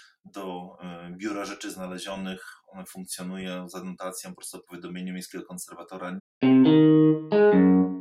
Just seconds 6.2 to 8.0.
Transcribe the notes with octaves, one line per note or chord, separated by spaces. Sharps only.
C3
D#3
G#3
F#2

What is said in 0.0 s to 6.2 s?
do e, Biura Rzeczy Znalezionych. One funkcjonuje z anotacją, po prostu powiadomieniem miejskiego konserwatora.